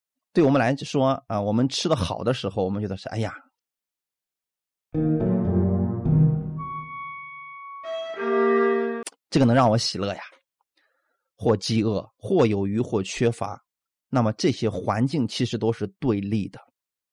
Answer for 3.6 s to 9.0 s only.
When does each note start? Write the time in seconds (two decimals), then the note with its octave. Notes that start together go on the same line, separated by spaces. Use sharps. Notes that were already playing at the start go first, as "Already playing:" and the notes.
4.94 D#3 A#3
5.20 A#2 F#3 A3
5.45 F#2 G3
6.05 C2 B2 D#3
6.58 C#6
7.84 E5
8.16 A#3 G4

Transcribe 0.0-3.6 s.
对我们来说啊，我们吃的好的时候，我们觉得是哎呀，